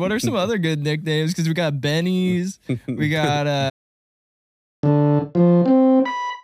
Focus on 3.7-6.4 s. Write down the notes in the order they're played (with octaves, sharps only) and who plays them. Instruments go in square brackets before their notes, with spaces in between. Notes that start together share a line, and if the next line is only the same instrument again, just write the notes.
[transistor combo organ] D3
F3
C4
B5